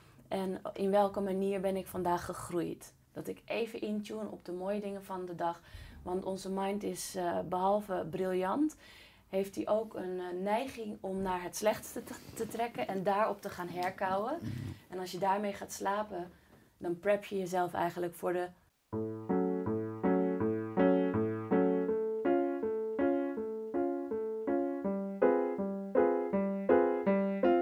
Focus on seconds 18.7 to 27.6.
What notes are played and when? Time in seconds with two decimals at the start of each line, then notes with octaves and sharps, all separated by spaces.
18.92 A2
19.29 F#3 A3 C#4
19.66 A2
20.03 F#3 A3 C#4
20.40 A2
20.77 F#3 A3 C#4
21.14 A2
21.51 F#3 A3 C#4
21.88 A3
22.25 C#4 F4
22.63 A3
22.99 C#4 F4
23.37 A3
23.74 C#4 F4
24.11 A3
24.47 C#4 F4
24.84 G3
25.22 C4 F4 G#4 B4
25.58 G3
25.95 C4 F4 G#4 B4
26.33 G3
26.69 C4 F4 G#4 B4
27.06 G3
27.43 C4 F4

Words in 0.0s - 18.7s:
En in welke manier ben ik vandaag gegroeid? Dat ik even intune op de mooie dingen van de dag. Want onze mind is uh, behalve briljant, heeft hij ook een uh, neiging om naar het slechtste te, trekken en daarop te gaan herkauwen. En als je daarmee gaat slapen, dan prep je jezelf eigenlijk voor de